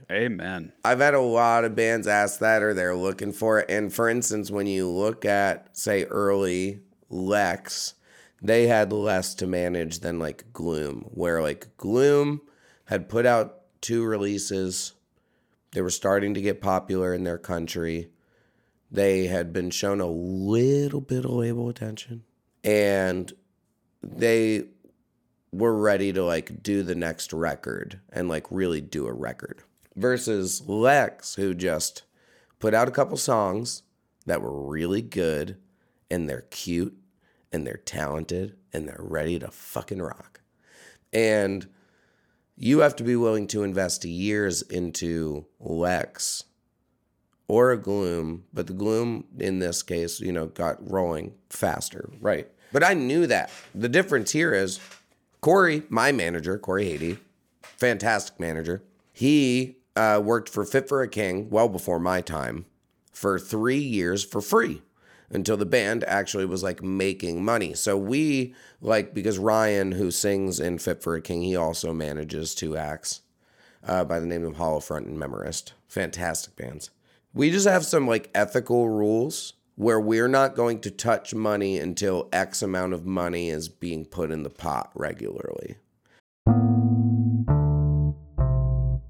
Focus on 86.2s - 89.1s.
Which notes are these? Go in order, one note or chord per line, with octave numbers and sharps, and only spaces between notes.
A2 A#3 B3
D2 D3
A#1 C3